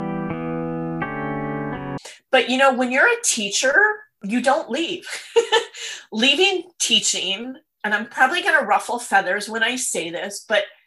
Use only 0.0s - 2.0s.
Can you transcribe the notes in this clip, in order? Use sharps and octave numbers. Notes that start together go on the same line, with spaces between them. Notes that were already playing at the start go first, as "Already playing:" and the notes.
Already playing: E3 G3 B3 G4
E3 B3
D3 A3 C#4 G4
C#3 F#3 B3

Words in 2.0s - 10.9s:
But you know, when you're a teacher, you don't leave. Leaving teaching, and I'm probably going to ruffle feathers when I say this, but